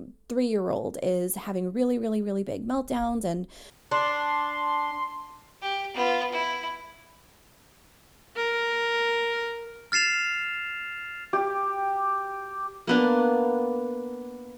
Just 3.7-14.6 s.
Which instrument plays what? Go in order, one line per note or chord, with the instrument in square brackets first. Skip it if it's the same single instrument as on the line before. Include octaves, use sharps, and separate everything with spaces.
[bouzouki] D4 [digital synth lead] C6
[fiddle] G4
B3 F4
E4
[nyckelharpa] A#4
[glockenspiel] F6 A6 C7 E7 F7
[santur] G4
[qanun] A#3 B3 D4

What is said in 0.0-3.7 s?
three year old is having really, really, really big meltdowns and